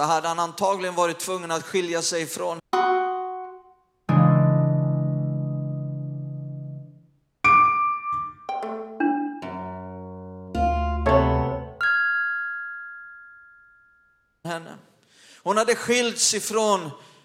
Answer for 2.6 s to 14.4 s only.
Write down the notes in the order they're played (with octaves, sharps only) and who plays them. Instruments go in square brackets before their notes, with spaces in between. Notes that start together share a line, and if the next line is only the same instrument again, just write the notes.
[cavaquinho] F#4 C6 D#6
[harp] C#3 E3 G#3 D4
[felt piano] D6 D7
[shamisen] G5
A3
[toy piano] D4
[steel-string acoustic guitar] F#2
[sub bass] D2 [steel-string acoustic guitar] F4
[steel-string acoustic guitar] C3 B3 [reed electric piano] A4 C#5 E5
[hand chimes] F6 G#6